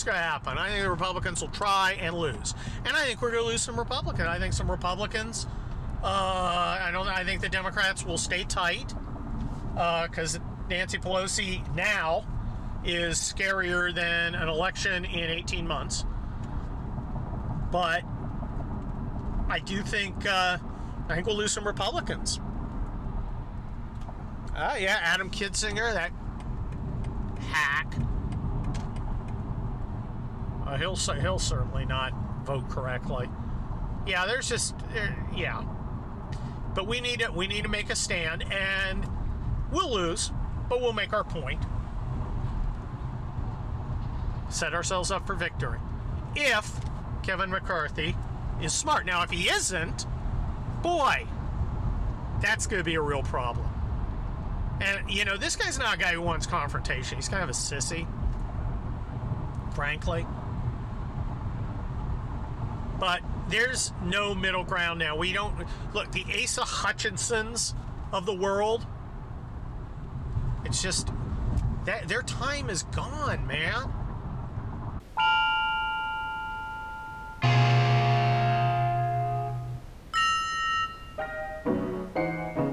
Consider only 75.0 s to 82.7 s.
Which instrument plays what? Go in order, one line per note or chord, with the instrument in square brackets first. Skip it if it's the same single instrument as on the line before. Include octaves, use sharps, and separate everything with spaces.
[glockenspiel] A5 B5 F6 D7 F7 F#7
[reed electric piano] B2 [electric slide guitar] F4 G#4
[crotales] E6 A#6 F7
[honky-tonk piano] D#5 G5 F6 A#6
F#2 B2 A3 B3 C#4 D4
E3 D#4 C5 F#5 C7 C#7
C#3 B3 C#4 D#4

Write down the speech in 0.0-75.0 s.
going to happen? I think the Republicans will try and lose, and I think we're going to lose some Republicans. I think some Republicans. Uh, I don't. I think the Democrats will stay tight because uh, Nancy Pelosi now is scarier than an election in 18 months. But I do think uh, I think we'll lose some Republicans. Oh, yeah, Adam Kinzinger, that hack. Uh, he'll he'll certainly not vote correctly. Yeah, there's just uh, yeah, but we need to we need to make a stand, and we'll lose, but we'll make our point. Set ourselves up for victory. If Kevin McCarthy is smart. Now, if he isn't, boy, that's going to be a real problem. And, you know, this guy's not a guy who wants confrontation. He's kind of a sissy, frankly. But there's no middle ground now. We don't. Look, the Asa Hutchinsons of the world, it's just. that Their time is gone, man.